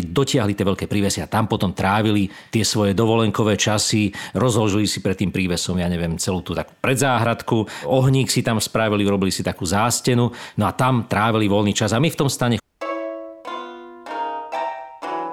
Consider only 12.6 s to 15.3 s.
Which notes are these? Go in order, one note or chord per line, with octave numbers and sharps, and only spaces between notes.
E4 C#5 E5
B3 F4
C#3 D#4 A#4
E5 G5 A5 A#5
D3 E3 F#3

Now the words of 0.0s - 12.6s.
dotiahli tie veľké prívesy a tam potom trávili tie svoje dovolenkové časy, rozložili si pred tým prívesom, ja neviem, celú tú takú predzáhradku, ohník si tam spravili, urobili si takú zástenu, no a tam trávili voľný čas a my v tom stane